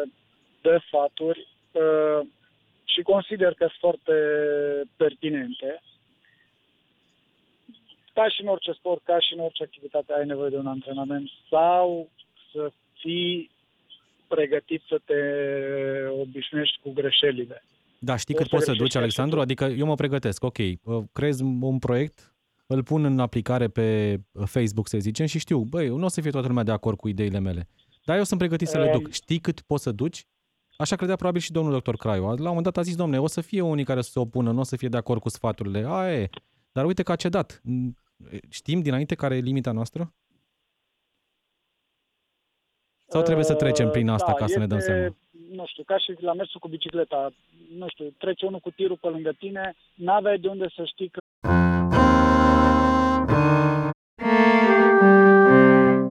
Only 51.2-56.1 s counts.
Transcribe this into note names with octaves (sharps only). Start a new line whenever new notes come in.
F2
D#2 C4
D3 D#3
A3 A#3
G4
G3
C3 G3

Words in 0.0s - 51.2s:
dă sfaturi uh, și consider că sunt foarte pertinente. Ca și în orice sport, ca și în orice activitate, ai nevoie de un antrenament sau să fii pregătit să te obișnuiești cu greșelile. Da, știi O cât să poți să greșești duci, Alexandru? așa. Adică eu mă pregătesc, ok, uh, creez un proiect, îl pun în aplicare pe uh, Facebook, să zicem, și știu, băi, nu o să fie toată lumea de acord cu ideile mele. Dar eu sunt pregătit să le Um, duc. Știi cât poți să duci? Așa credea probabil și domnul doctor Craiu. La un moment dat a zis, domne, o să fie unii care să se opună, nu o să fie de acord cu sfaturile. Aia e. Dar uite că a cedat. Mm, Știm dinainte care e limita noastră? Sau trebuie să trecem prin asta da, ca să ne dăm este, seama? Nu știu, ca și la mersul cu bicicleta. Nu știu, trece unul cu tirul pe lângă tine, n-aveai de unde să știi că